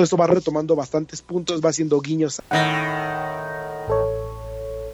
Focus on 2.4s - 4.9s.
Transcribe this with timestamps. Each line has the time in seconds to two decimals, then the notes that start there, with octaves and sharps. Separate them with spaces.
2.51 A2 D#3 F#5 A#6
3.88 A1 A4 C#5